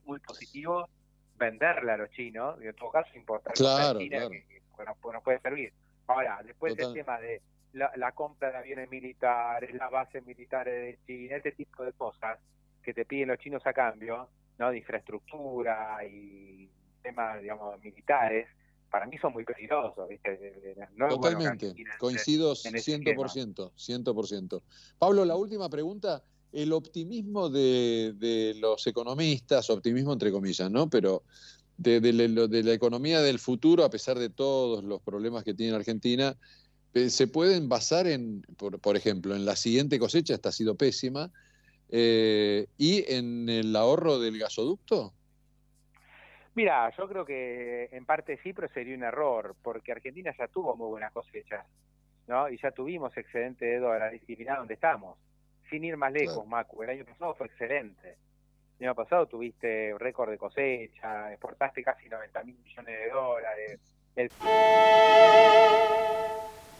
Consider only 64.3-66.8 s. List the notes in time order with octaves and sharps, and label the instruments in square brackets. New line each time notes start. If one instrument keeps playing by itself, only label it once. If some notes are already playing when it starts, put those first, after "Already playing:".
[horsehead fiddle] A4 E5